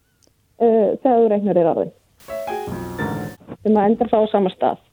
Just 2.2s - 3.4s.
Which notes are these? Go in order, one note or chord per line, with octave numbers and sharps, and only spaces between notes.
C#5 E5
F#4 G#4 G5 G#5
B1 F2
D#1 A1 G#2 D3 A#4 A6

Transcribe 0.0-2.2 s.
uh, þegar þú reiknar þér aðeins